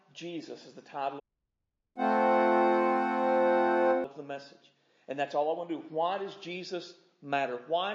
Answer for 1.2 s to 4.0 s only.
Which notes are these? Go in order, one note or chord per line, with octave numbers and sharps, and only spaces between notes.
A3 C4 F4 C5 F#5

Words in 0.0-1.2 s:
Jesus is the title